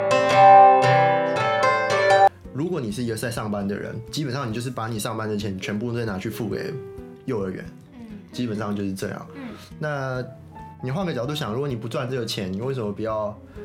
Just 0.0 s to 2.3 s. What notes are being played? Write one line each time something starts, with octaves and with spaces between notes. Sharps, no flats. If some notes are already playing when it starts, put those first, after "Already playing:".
Already playing: A2 E3 G3
C4
C3 E3 G3
C3 E3 G3
A2 G3 A4
C5
A2 G3 D5
G5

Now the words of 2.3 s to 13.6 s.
如果你是一个在上班的人，基本上你就是把你上班的钱全部都拿去付给幼儿园，嗯。基本上就是这样。嗯。那你换个角度想，如果你不赚这个钱，你为什么不要